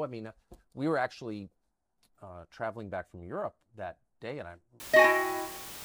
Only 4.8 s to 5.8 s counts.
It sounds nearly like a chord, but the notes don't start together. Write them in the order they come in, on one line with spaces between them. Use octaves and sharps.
D#5 F#4 G#5 G5 E4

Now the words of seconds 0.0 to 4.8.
I mean, we were actually uh, traveling back from Europe that day, and I,